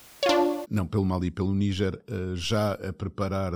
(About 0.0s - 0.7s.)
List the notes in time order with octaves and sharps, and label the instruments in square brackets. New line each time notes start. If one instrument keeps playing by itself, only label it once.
[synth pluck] C#5
F4
D4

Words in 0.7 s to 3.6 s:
não, pelo Mali e pelo Níger, uh, já a preparar